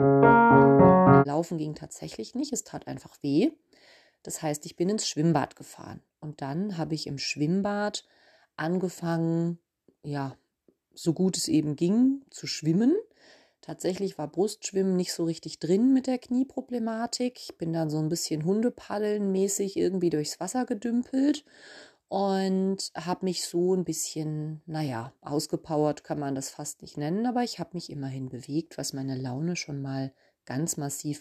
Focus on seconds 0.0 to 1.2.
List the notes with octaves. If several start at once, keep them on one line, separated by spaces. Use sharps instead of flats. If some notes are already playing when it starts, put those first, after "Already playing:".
Already playing: C#3
A#3
C#3
F#3
C#3